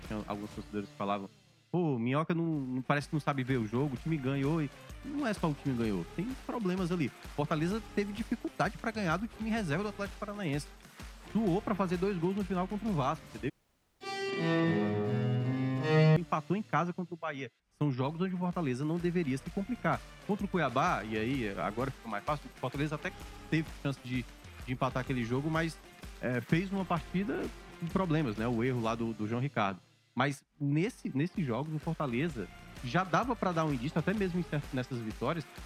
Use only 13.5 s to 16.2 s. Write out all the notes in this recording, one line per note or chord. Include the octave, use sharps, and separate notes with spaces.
G4
E3
G#2
B2
C3
D#3